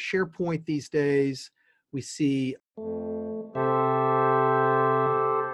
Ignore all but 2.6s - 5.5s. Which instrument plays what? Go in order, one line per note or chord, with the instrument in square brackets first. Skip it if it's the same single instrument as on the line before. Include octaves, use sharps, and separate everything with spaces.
[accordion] F2 [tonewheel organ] A3
[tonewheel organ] C3 E5 [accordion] G4 A4 C5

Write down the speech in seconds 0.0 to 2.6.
SharePoint these days. We see